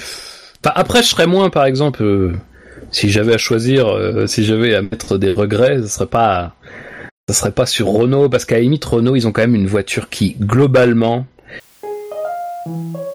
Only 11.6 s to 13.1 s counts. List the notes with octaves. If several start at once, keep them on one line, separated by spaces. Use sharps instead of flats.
G#4
D#5
F5
E3
C#5